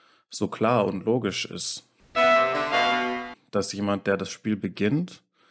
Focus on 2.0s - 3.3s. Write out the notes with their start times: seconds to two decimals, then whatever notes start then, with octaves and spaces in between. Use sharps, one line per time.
2.16 B3 E5
2.35 C3
2.53 D3
2.72 B2 F5
2.91 B2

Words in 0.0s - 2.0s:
so klar und logisch ist,